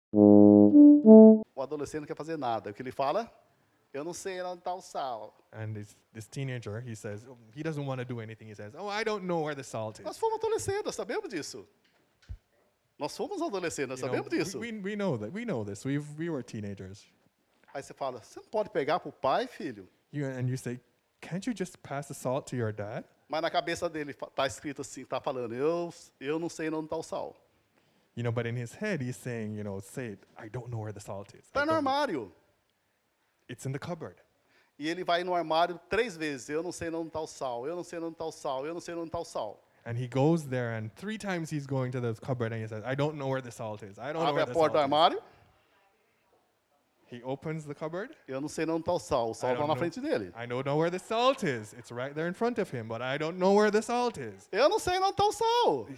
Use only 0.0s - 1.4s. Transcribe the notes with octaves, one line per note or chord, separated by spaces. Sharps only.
G#2
D4
A3